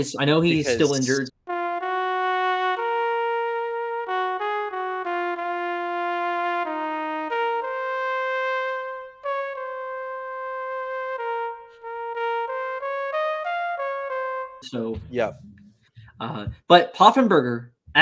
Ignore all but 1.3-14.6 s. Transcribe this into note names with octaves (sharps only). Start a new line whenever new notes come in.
F4
F#4
A#4
F#4
G#4
F#4
F4
F4
D#4
A#4
C5
C#5
C5
A#4
A#4
A#4
C5
C#5
D#5
F5
C#5
C5